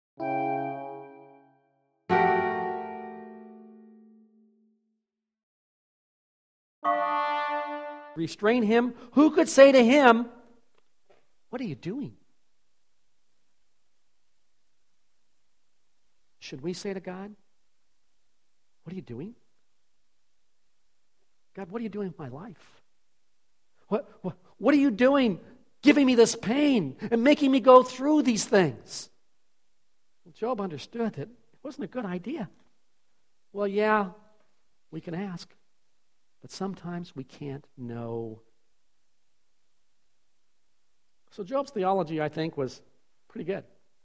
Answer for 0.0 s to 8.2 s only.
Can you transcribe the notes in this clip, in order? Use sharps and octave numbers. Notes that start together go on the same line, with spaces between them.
C#3 E4 G5
A3 F#4 G4 A#4
D4 F5 C#6 D#6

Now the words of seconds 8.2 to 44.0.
restrain him? Who could say to him, What are you doing? Should we say to God, What are you doing? God, what are you doing with my life? What, what, what are you doing giving me this pain and making me go through these things? Well, Job understood that it wasn't a good idea. Well, yeah, we can ask, but sometimes we can't know. So, Job's theology, I think, was pretty good.